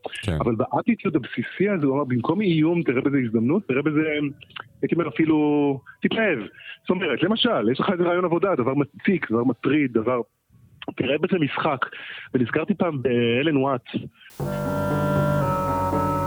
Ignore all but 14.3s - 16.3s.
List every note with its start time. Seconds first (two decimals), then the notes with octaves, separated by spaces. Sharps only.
14.40 G1 G3
14.65 F#2
14.90 D3
15.16 G1
15.42 G1 F#3
15.68 F#2
15.92 D3 F#3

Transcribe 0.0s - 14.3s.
כן. אבל באטיטיוד הבסיסי הזה, הוא אמר, במקום איום, תראה בזה הזדמנות, תראה בזה, הייתי אומר אפילו, תתלהב. זאת אומרת, למשל, יש לך איזה רעיון עבודה, דבר מציק, דבר מטריד, דבר... תראה בזה משחק. ונזכרתי פעם באלן וואטס,